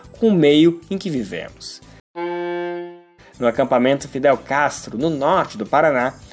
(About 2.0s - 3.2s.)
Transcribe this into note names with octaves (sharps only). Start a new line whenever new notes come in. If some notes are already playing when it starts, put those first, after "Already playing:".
F3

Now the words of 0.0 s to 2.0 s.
com o meio em que vivemos.